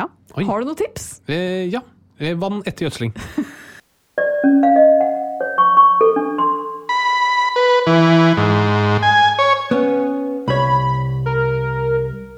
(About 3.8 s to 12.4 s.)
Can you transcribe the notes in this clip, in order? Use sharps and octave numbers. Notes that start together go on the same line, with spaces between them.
D5
C#4
F5
D#5
F#5
C#5
C#6
C#6
A4
D4
C6
B5
B4
E3
G#2
G#5
C#5
B3 C#4
C2 C#5 B5
A#4